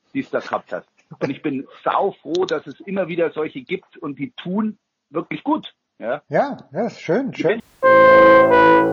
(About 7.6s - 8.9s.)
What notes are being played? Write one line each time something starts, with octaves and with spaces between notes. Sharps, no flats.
A1 A2 E3 C5
B4